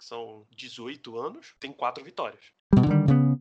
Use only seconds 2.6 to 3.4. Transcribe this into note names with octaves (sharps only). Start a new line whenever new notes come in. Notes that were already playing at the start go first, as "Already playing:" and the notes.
B2 G3
D3 D#3 G3
C#3 B3